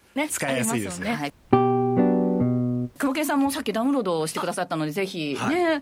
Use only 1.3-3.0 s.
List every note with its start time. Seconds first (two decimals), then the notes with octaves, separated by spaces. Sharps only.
1.53 B2 G4
1.97 F#3 B3 D4
2.40 B2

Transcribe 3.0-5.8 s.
久保健さんもさっきダウンロードしてくださったので、ぜひ、ね。